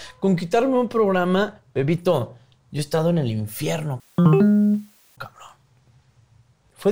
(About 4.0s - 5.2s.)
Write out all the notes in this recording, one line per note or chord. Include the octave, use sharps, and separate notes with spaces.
F3
D#3
G4
G#3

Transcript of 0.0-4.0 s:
Con quitarme un programa. Bebito, yo he estado en el infierno,